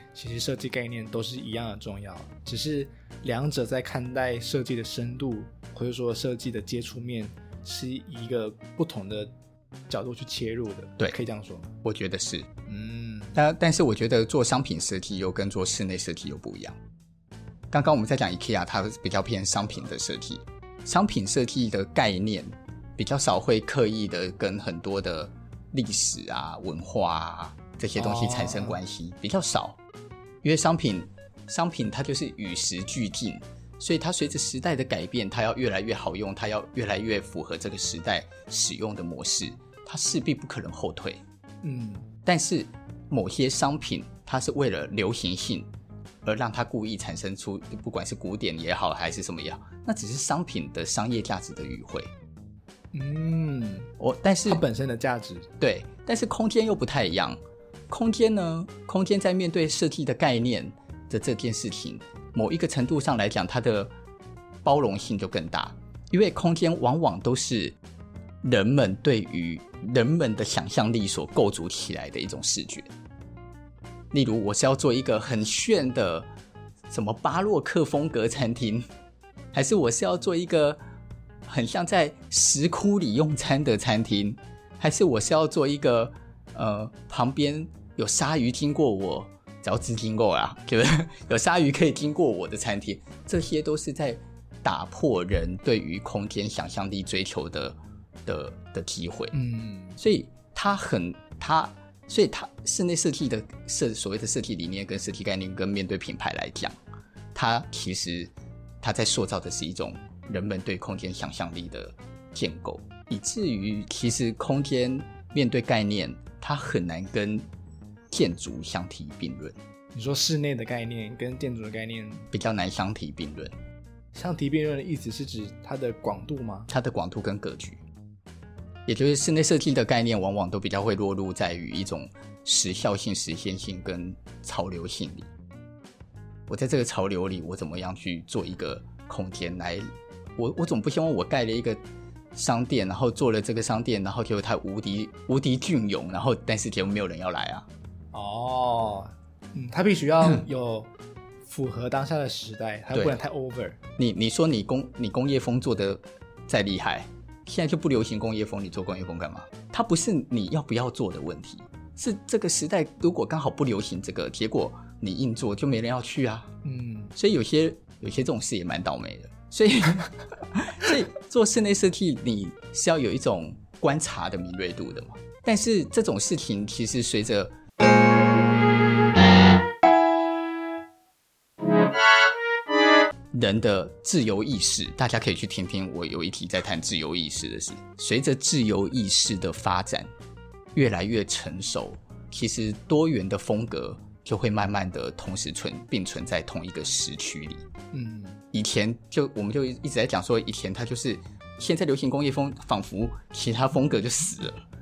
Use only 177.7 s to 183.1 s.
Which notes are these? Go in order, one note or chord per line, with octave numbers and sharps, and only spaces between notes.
A#2 G#3 F4 C5 C#5
G#4
F#2 F4 A#4
E4 E5 F#5 G#5
C#3 F3 G#3 D#4 E4
A4 C#5 E5 F#5 B5 F6
A#4
D4 D#4 G#4 D5 B5